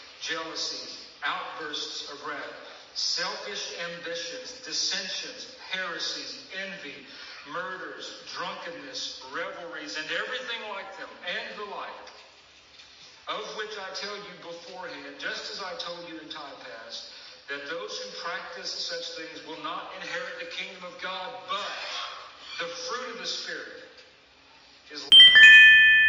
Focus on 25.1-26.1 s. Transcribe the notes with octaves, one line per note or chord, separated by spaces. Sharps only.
G7
B6
G7
A6
D#7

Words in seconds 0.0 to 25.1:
jealousies, outbursts of wrath, selfish ambitions, dissensions, heresies, envy, murders, drunkenness, revelries, and everything like them, and the like of which I tell you beforehand, just as I told you in time past, that those who practice such things will not inherit the kingdom of God, but the fruit of the Spirit is